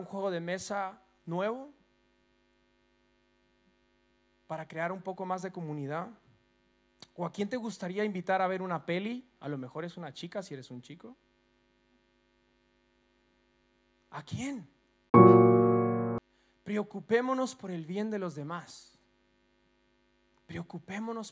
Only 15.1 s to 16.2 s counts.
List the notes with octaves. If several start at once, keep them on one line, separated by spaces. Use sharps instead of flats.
A#2 F#3 C#6